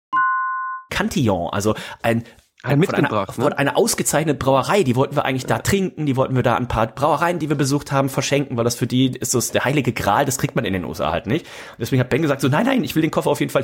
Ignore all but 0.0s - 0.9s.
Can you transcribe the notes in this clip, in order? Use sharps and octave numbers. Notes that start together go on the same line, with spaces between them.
C6 F#6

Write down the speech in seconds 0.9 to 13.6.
Cantillon, also ein Ein von einer, ne? von einer ausgezeichnete Brauerei, die wollten wir eigentlich da trinken, die wollten wir da ein paar Brauereien, die wir besucht haben, verschenken, weil das für die ist das der heilige Gral, das kriegt man in den USA halt nicht. Und deswegen hat Ben gesagt so, nein, nein, ich will den Koffer auf jeden Fall